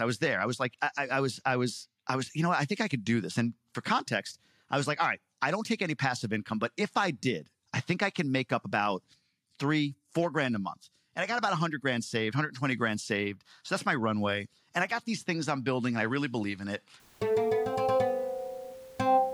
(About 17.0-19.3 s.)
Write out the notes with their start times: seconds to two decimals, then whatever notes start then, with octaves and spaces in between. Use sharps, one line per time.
17.22 A3
17.37 A#3
17.51 B3
17.66 C4
17.77 C4
17.89 C4
18.00 B3
19.00 C4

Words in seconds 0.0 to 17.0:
I was there. I was like, I, I, I was, I was, I was, you know. I think I could do this. And for context, I was like, all right, I don't take any passive income, but if I did, I think I can make up about three, four grand a month. And I got about 100 grand saved, 120 grand saved. So that's my runway. And I got these things I'm building, and I really believe in it.